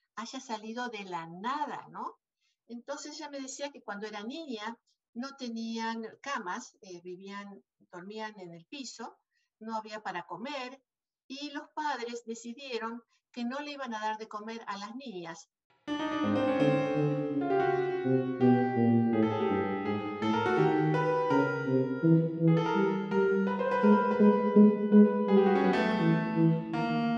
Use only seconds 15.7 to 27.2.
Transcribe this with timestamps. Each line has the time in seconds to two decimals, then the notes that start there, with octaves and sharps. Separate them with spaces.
15.88 D4
15.99 D#4
16.11 D4
16.24 G#2 C4
16.36 C4
16.48 C#4
16.59 D3 C4
16.96 D3
17.32 C#3
17.41 F4
17.50 G4
17.60 F#4
18.05 C3
18.40 B2 G4
18.76 A#2
19.13 A2 G#4
19.23 A4
19.31 G#4
19.40 G4
19.49 G2
19.85 G#2 G#4
20.22 A2 A4
20.33 A#4
20.46 F#4
20.57 D#3 G4
20.94 B4
21.30 C#3 A#4
21.67 C3
22.03 E3
22.39 E3
22.48 G#4
22.57 A4
22.66 A#4
22.75 G3
23.11 G3 A#4
23.47 B4
23.59 C5
23.71 B4
23.83 G#3 A#4
23.92 B4
24.11 B4
24.20 G#3
24.56 G#3
24.92 G#3 B4
25.28 G3 G#4
25.37 G4
25.46 F#4
25.55 C#4
25.64 F#3 B3
25.73 A3
25.92 A3
26.00 E3
26.37 E3
26.73 D#3 A#3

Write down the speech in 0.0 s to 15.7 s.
haya salido de la nada, ¿no? Entonces ella me decía que cuando era niña no tenían camas, eh, vivían, dormían en el piso, no había para comer y los padres decidieron que no le iban a dar de comer a las niñas